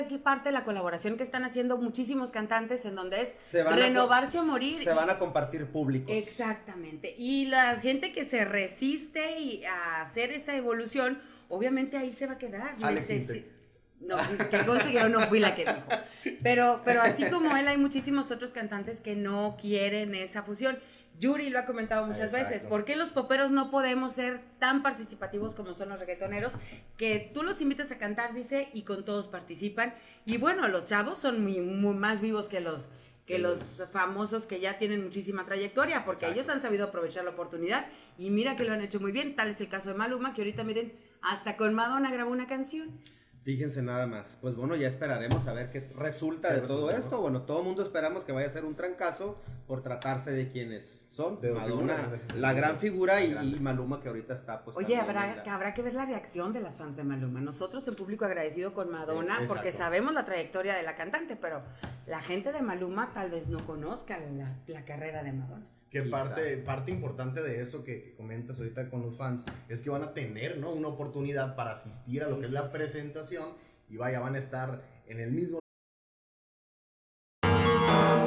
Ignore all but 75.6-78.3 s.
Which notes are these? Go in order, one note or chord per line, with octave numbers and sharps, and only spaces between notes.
E2 G2 A#3 A4
A#3 A#4 C#6
A2 E3 G3 G#3 B3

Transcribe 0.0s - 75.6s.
es parte de la colaboración que están haciendo muchísimos cantantes en donde es Se van renovarse a, o morir. Se van a compartir públicos. Exactamente. Y la gente que se resiste y a hacer esta evolución, obviamente ahí se va a quedar. Alex Necesi- Intec. No, pues, que yo no fui la que dijo. Pero, pero así como él, hay muchísimos otros cantantes que no quieren esa fusión. Yuri lo ha comentado muchas Exacto. veces. ¿Por qué los poperos no podemos ser tan participativos como son los reggaetoneros? Que tú los invitas a cantar, dice, y con todos participan. Y bueno, los chavos son muy, muy más vivos que los que los famosos que ya tienen muchísima trayectoria, porque Exacto. ellos han sabido aprovechar la oportunidad y mira que lo han hecho muy bien. Tal es el caso de Maluma, que ahorita miren, hasta con Madonna grabó una canción. Fíjense nada más. Pues bueno, ya esperaremos a ver qué resulta ¿Qué de todo resulta, esto. no? Bueno, todo el mundo esperamos que vaya a ser un trancazo por tratarse de quienes son. De Madonna, figuras, la gran figura y, Maluma que ahorita está pues Oye, habrá, que habrá que ver la reacción de las fans de Maluma. Nosotros en público agradecido con Madonna, Eh, porque sabemos la trayectoria de la cantante, pero la gente de Maluma tal vez no conozca la, la carrera de Madonna. Que Quizá. parte, parte importante de eso que, que comentas ahorita con los fans es que van a tener ¿no? una oportunidad para asistir a lo Sí, que sí, es la sí. presentación y vaya, van a estar en el mismo